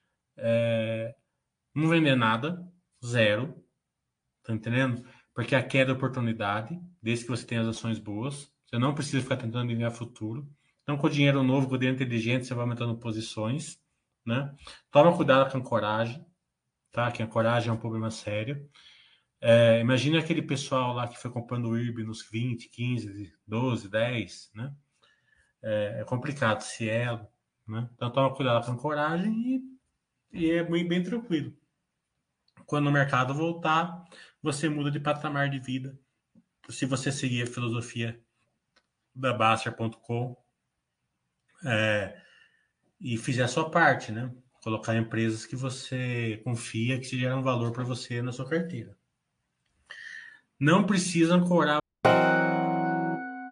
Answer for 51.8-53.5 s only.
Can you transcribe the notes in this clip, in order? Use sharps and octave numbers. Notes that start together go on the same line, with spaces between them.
E3 F#3 C4 A#4 D#5 F#5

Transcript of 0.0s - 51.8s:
é, não vender nada, zero, tá entendendo? Porque a queda é oportunidade, desde que você tenha as ações boas, você não precisa ficar tentando ganhar futuro. Então, com dinheiro novo, com dinheiro inteligente, você vai aumentando posições, né? Toma cuidado com a coragem, tá? Que a coragem é um problema sério. É, imagina aquele pessoal lá que foi comprando o IRB nos 20, 15, 12, 10, né? É, é complicado, se é, né? Então, toma cuidado com a coragem e e é bem, bem tranquilo. Quando o mercado voltar, você muda de patamar de vida. Se você seguir a filosofia da Baster.com é, e fizer a sua parte, né? Colocar empresas que você confia que geram valor para você na sua carteira. Não precisa ancorar